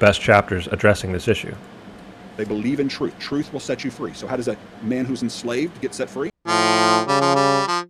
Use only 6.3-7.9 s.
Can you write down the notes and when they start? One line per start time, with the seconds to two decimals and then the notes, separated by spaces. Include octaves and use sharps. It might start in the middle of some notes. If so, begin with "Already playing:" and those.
6.48 A2 F3
7.07 C#3 G3
7.21 F3
7.35 G3
7.68 F3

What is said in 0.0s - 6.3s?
best chapters addressing this issue. They believe in truth. Truth will set you free. So, how does a man who's enslaved get set free?